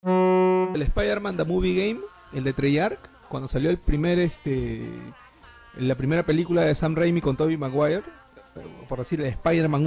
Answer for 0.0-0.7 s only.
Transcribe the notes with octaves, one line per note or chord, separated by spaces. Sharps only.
F#3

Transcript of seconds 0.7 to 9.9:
el Spider-Man The Movie Game, el de Treyarch, cuando salió el primer, este, la primera película de Sam Raimi con Tobey Maguire, por decir Spider-Man